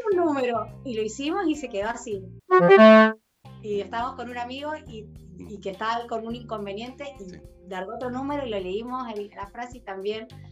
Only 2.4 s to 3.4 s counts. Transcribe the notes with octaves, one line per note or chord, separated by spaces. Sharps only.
F#4
F3
G4
A3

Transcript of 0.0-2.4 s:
un número. Y lo hicimos y se quedó así.